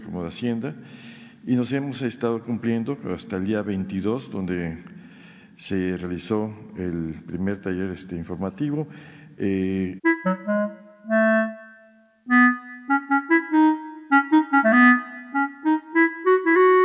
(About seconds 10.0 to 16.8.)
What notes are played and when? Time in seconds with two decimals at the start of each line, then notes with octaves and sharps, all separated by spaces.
10.05 E4
10.26 F#3
10.46 G#3
11.07 A3
12.29 B3
12.90 C#4
13.11 C#4
13.30 E4
13.51 D#4
14.12 C#4
14.32 D#4
14.53 C#4
14.64 A3
14.73 B3
15.34 C#4
15.65 D#4
15.95 E4
16.26 F#4
16.46 E4
16.56 F#4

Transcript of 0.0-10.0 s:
como de Hacienda, y nos hemos estado cumpliendo hasta el día 22, donde se realizó el primer taller este, informativo. Eh,